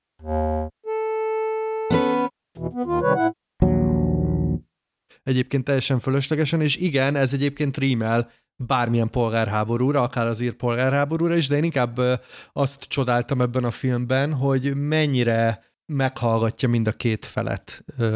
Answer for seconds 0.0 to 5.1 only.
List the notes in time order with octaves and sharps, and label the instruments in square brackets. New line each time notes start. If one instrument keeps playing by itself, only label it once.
[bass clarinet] D#2
[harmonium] A4
[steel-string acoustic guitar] B3 C#4 B4
[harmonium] E2 B2 E3
B3
D#2 D#3 F4
C3 D#3 G3 B4 C#5
A2 E4 F#5
[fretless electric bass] A#1 D#2 F#3